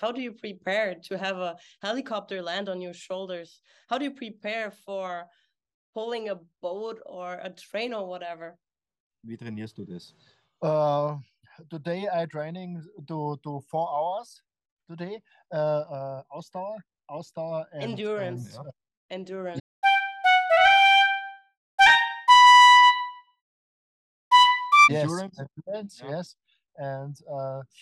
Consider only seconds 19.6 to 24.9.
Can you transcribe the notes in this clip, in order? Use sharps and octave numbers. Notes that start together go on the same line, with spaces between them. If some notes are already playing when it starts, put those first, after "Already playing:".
G5
F#5
E5
F#5
G5
G5
A#5
B5
B5
D6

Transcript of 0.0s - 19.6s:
how do you prepare to have a helicopter land on your shoulders how do you prepare for pulling a boat or a train or whatever Wie trainierst du das? Uh, today I training to, to four hours today. Uh, uh, Ausdauer, Ausdauer and endurance. And, uh, endurance.